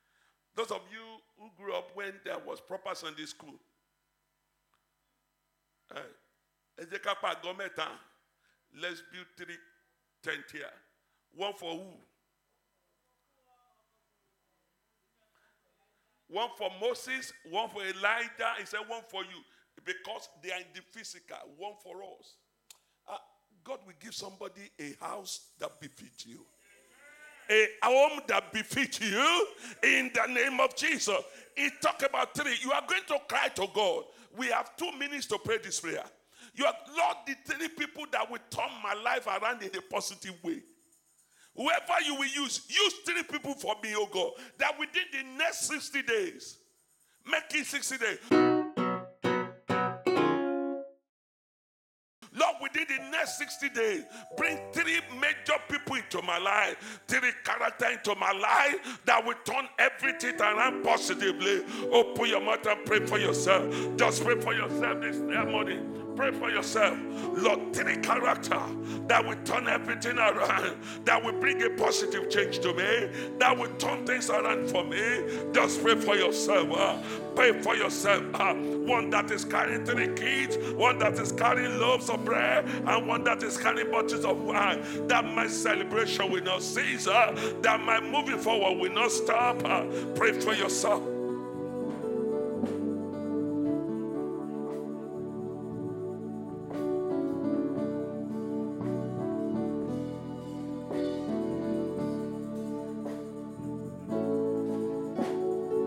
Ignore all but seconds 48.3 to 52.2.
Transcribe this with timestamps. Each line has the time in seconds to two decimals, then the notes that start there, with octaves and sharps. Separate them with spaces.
48.31 B2 F#3 B3 D#4 F#4
48.77 B2 F#3 B3
49.24 B2 F#3 B3
49.70 B2 F#3 B3
50.07 F#4
50.15 F#2 D#3 G#3 C#4 F4